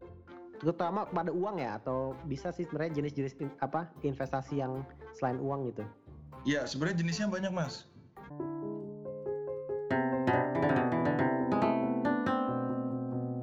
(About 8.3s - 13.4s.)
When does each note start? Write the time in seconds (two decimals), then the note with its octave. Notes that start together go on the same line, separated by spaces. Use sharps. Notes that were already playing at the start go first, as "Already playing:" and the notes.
Already playing: D3
8.40 E4
8.62 G#3
8.83 G#3
9.05 C5
9.26 G#4
9.47 C5
9.69 G#4
9.90 C3 B3
10.12 C5
10.27 B2
10.33 C3 D4
10.55 E3 G#4
10.62 D3
10.69 C3
10.76 B2 B3
10.92 E3
10.98 B3
11.05 D3
11.18 C3 E4
11.40 B3
11.52 G#3
11.62 A3 E4
11.83 B3
12.05 B3 D4
12.26 B3 C4
12.48 B2
12.69 B2
12.90 B2
13.12 B2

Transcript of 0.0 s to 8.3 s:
terutama pada uang ya atau bisa sih sebenarnya jenis-jenis in- apa investasi yang selain uang gitu. Ya, sebenarnya jenisnya banyak, Mas.